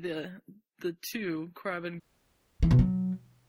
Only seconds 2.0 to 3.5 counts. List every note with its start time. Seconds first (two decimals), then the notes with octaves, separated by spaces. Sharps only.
2.63 E3
2.71 B2
2.79 F#3